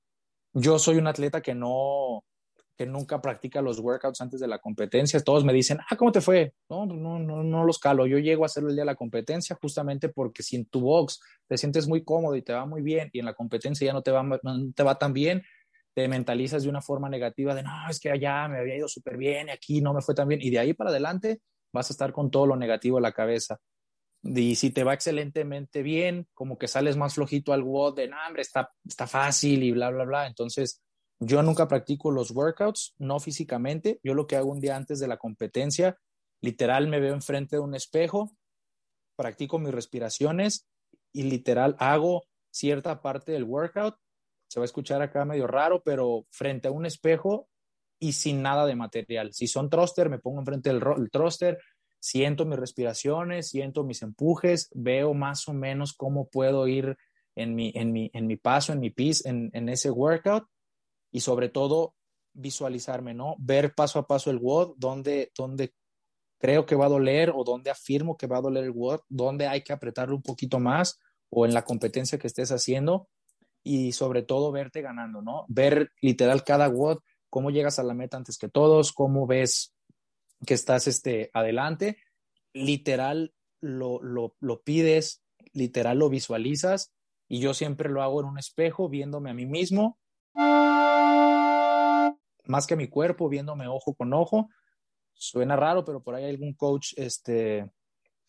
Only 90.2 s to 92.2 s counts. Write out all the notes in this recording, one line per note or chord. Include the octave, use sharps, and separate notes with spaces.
D4 F5